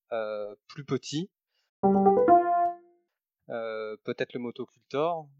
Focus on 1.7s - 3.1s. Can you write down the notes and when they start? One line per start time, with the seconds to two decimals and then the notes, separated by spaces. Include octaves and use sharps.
1.83 G3
1.94 G3
2.06 G4
2.17 B4
2.28 F4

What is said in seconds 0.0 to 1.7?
euh, plus petits.